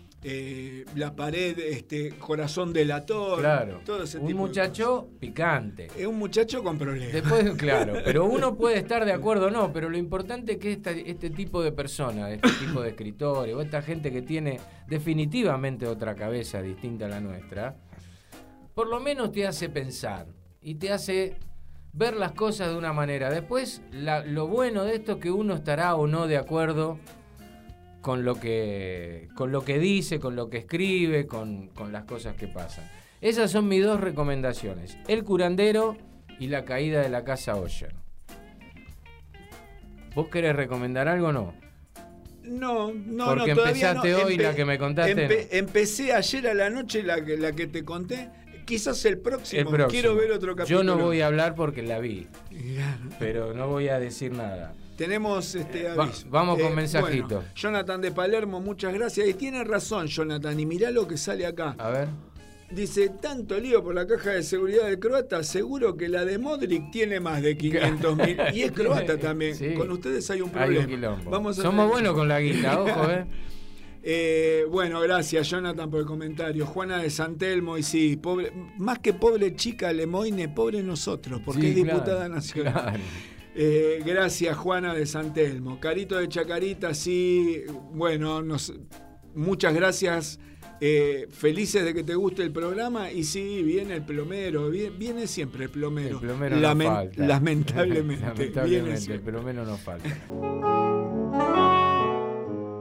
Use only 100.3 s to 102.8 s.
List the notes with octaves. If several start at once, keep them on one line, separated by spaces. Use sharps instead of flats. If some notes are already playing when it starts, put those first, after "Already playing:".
Already playing: F#2 C#3 F#3 A3
G#4
A2 F#3 A3 G#4
D2 C#3 F#3 A3
C#4
D4
E4
F#2 C#3 G#3 F#4
B2 A3
G#2 G#3